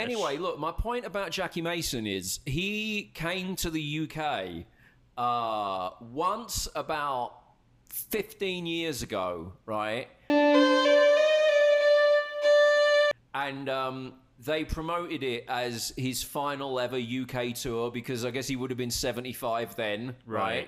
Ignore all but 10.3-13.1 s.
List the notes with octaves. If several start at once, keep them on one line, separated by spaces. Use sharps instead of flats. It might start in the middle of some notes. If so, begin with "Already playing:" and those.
Already playing: D4
C5
D5
D#5
D5
D5
D5